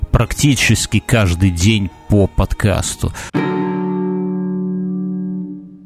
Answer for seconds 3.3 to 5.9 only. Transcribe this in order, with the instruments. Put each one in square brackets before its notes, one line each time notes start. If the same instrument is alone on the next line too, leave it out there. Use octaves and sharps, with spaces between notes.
[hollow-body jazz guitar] D3 F#3 A#4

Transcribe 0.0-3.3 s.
практически каждый день по подкасту.